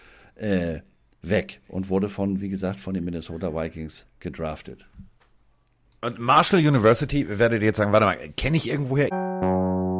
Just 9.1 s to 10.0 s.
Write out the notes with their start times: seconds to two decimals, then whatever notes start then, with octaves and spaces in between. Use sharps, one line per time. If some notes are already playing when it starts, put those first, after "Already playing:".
Already playing: F#3 G5
9.42 F#2